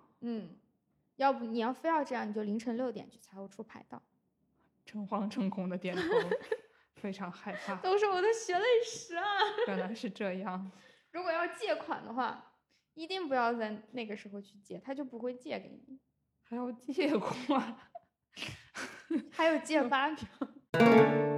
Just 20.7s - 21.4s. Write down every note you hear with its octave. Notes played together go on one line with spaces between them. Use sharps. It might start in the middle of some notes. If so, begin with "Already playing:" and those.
E3
A#3
C#4
A3
D3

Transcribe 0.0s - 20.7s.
嗯，要不你要非要这样，你就凌晨六点去财务处排到。诚惶诚恐的点头，非常害怕。都是我的血泪史啊！原来是这样。如果要借款的话，一定不要在那个时候去借，他就不会借给你。还要借款。还有借发票，